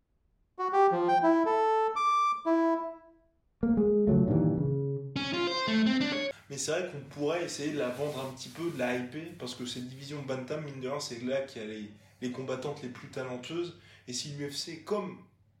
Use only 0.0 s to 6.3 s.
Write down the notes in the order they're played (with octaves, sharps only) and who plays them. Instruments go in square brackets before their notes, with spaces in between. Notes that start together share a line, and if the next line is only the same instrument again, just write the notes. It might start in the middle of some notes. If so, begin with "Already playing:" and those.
[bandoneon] F#4
G4
F3
G5
E4
A4
D6
E4
[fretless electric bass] A#3
G#3
C#3 F3 F#3 A3
G2 A#2 D#3 E3
C#3
[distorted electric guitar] C#4
F4
C5
A3
C4
D4
C#5